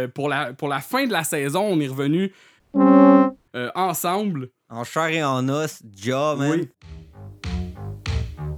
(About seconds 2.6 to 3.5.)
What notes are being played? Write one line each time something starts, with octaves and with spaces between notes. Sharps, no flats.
G3 C4 C#4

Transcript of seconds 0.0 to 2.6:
pour, la, pour la fin de la saison, on est revenu